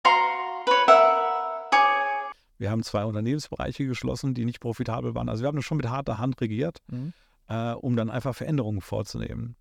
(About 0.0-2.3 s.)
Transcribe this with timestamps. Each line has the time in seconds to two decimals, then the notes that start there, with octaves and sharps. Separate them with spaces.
0.05 F#4 F5 A#5 C6
0.67 B4 C#5
0.88 A#4 E5 F#5
1.72 G#4 C#5 D6